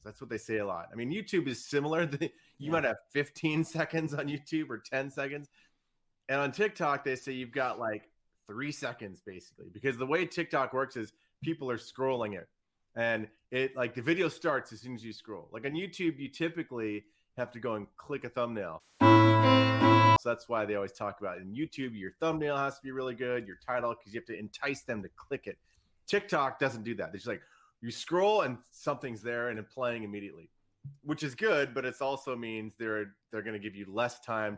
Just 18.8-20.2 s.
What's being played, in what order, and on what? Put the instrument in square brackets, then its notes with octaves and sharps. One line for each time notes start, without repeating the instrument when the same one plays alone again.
[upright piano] A2 [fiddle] E4
[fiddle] C4
[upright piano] A2 [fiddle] E4